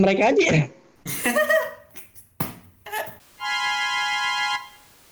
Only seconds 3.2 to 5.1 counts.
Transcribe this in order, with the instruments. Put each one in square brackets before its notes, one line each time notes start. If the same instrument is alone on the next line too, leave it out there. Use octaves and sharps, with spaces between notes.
[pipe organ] G#5 B5 C6 F6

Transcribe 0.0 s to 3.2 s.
mereka aja ya